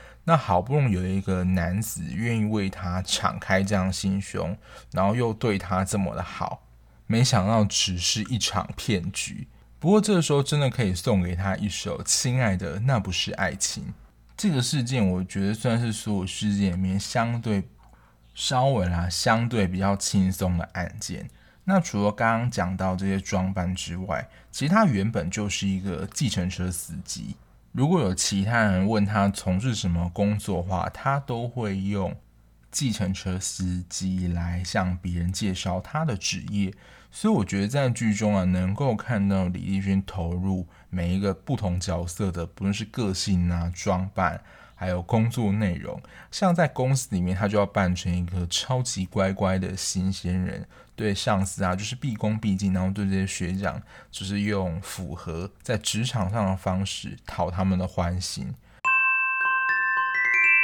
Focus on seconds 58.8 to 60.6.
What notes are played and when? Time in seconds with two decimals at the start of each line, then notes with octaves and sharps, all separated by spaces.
58.85 C6 G6 E7
59.41 C6 G6
59.69 A6
59.97 C6 G6
60.15 B6
60.25 C7
60.34 D7
60.44 E7